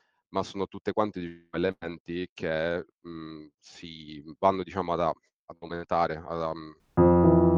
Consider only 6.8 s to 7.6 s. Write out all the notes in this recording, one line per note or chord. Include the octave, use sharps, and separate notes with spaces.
F2
E3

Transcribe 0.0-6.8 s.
ma sono tutte quanti elementi che mh, si vanno diciamo, ad, ad aumentare, ad,